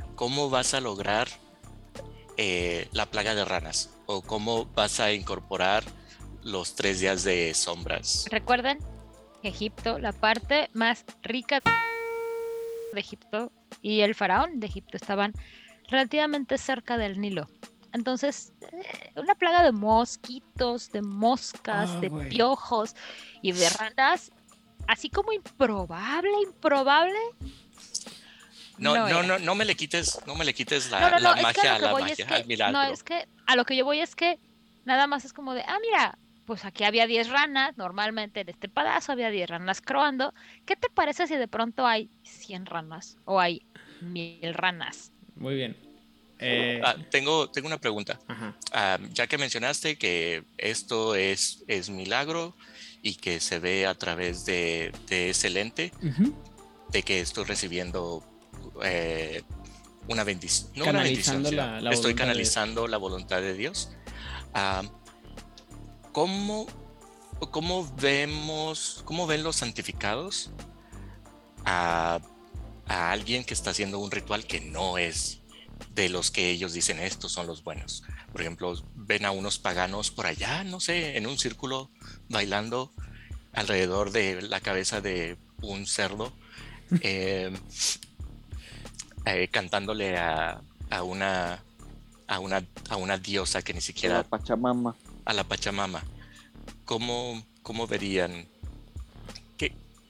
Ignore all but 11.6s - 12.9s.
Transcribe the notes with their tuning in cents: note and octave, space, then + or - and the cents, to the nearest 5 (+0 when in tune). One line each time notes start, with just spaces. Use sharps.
A#4 -25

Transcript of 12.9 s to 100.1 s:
de Egipto y el faraón de Egipto estaban relativamente cerca del Nilo. Entonces, eh, una plaga de mosquitos, de moscas, Ah, de piojos y de ranas, así como improbable, improbable. No, no, no, no me le quites, no me le quites la, magia la magia, es al milagro. no, es que a lo que yo voy es que nada más es como de, ah, mira, pues aquí había 10 ranas, normalmente en este pedazo había 10 ranas croando. ¿Qué te parece si de pronto hay 100 ranas o hay mil ranas? Muy bien. Eh, Ah, tengo, tengo una pregunta. Ah, ya que mencionaste que esto es, es milagro y que se ve a través de, de ese lente, de que estoy recibiendo eh, una bendición. No una bendición, la- estoy canalizando la voluntad de Dios. Ah, ¿cómo, cómo vemos, cómo ven los santificados a, a alguien que está haciendo un ritual que no es de los que ellos dicen estos son los buenos? Por ejemplo, ven a unos paganos por allá, no sé, en un círculo bailando alrededor de la cabeza de un cerdo, eh, eh, cantándole a, a una a una, a una diosa que ni siquiera... La Pachamama. A la Pachamama. ¿Cómo, cómo verían? ¿Qué,